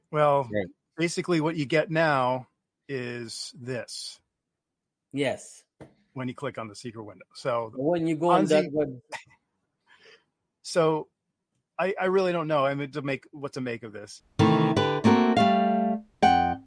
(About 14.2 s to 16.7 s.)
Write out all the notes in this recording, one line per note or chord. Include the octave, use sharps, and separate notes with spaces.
C3 D#3 E3 A3
D3 G4 B4
A3 A#3 C4 F#4 A#4
G3 A3 F5
F2 F#5 G5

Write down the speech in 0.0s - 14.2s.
Well, Right. basically, what you get now is this Yes. when you click on the secret window. So, When you go on that Ponzi- web, so I, I really don't know. I mean, to make what to make of this.